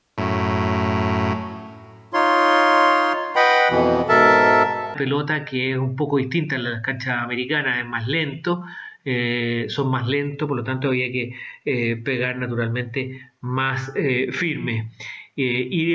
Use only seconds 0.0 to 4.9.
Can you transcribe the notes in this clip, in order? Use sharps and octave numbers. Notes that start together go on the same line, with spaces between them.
F#2 A2
D#4 F4 C#5 C6
B4 D#5 F#5 G5 B5
F2 B2 E3
G#2 B2 A4 A#4 E5 A5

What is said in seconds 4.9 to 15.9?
pelota que es un poco distinta en las canchas americanas, es más lento, eh, son más lentos, por lo tanto había que pegar naturalmente más eh, firme. Y